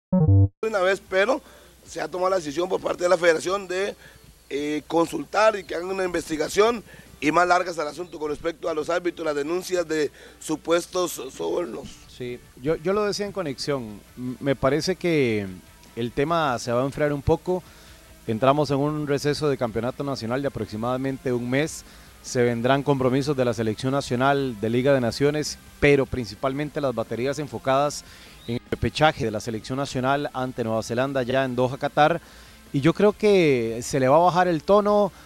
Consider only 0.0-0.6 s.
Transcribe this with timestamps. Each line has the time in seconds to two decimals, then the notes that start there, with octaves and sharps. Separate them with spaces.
0.12 F#3
0.20 D#3
0.27 G2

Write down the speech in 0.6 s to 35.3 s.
de una vez, pero se ha tomado la decisión por parte de la Federación de eh, consultar y que hagan una investigación y más largas al asunto con respecto a los árbitros, las denuncias de supuestos sobornos. Sí, yo, yo lo decía en conexión. Me parece que el tema se va a enfriar un poco. Entramos en un receso de campeonato nacional de aproximadamente un mes. Se vendrán compromisos de la selección nacional de Liga de Naciones, pero principalmente las baterías enfocadas en el pechaje de la selección nacional ante Nueva Zelanda ya en Doha, Qatar. Y yo creo que se le va a bajar el tono,